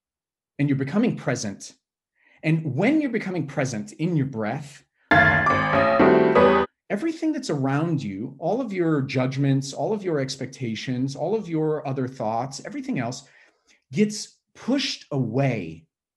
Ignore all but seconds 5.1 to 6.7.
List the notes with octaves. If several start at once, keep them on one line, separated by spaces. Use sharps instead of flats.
F#1 D2 D#3 F5 G#6 A6
G#1 D6
A1 C#4 D#6
D#3 G3 A3 C4 E4 F#4
E2 G3 B4 C#5 D#6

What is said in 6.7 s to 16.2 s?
everything that's around you, all of your judgments, all of your expectations, all of your other thoughts, everything else gets pushed away